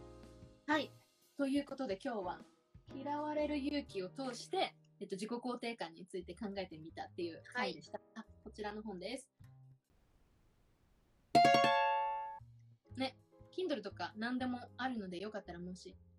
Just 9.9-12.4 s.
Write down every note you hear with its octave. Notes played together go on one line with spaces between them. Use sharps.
F5
C#5
C#6
A5